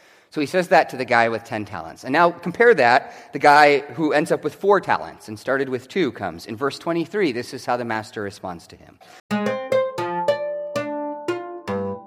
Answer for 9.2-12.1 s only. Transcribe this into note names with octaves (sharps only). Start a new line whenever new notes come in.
G#3
C4
C5
F3
D5
D4
F4
G2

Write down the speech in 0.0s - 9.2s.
So he says that to the guy with 10 talents. And now compare that. The guy who ends up with four talents and started with two comes. In verse 23, this is how the master responds to him.